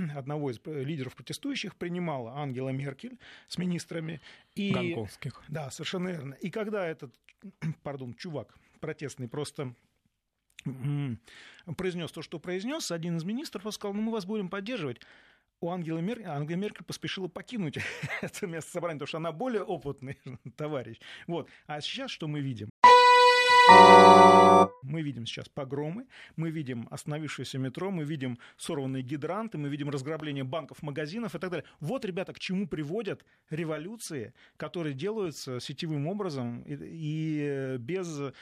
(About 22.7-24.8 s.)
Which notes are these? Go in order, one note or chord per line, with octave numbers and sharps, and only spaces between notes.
B4 B5
G2 F#3 A#5 D6